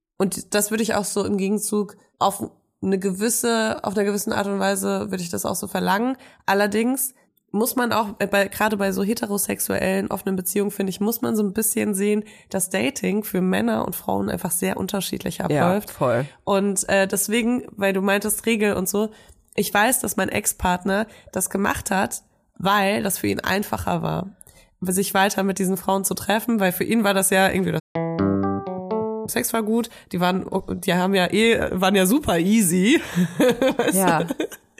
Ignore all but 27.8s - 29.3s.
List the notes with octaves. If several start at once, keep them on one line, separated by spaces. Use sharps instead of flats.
E3
G2
G4
F#3
A3